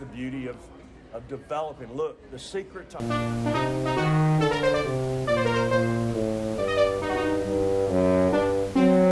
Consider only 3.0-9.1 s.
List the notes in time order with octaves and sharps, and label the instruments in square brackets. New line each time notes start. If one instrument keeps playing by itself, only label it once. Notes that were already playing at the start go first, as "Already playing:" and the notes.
Already playing: [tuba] A#2
[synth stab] D4
D4
[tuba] C3 [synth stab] D#4
[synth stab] D#4
[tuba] D#3 [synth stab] F#4
[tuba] D3 [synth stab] A4
[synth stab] A#4
C5
D5
[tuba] C3
[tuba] A#2 [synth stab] D5
[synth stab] C5
A#4
C5
[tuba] A#2 [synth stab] C5
[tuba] A2
[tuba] G2 [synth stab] D5
[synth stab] D#5
D5
[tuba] G2 [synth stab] D#4
[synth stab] F#4
D#4
[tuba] G2
F#2
[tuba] G2 [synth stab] D4
[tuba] F#3 [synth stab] C4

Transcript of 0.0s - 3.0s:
the beauty of, of developing. Look, the secret to